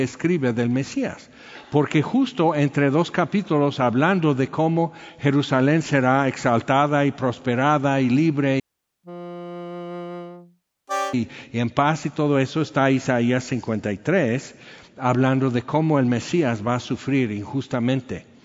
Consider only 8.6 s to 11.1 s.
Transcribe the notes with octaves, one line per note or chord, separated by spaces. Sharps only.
F3
C#4 G4 D5 G5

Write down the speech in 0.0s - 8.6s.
escribe del Mesías. Porque justo entre dos capítulos hablando de cómo Jerusalén será exaltada y prosperada y libre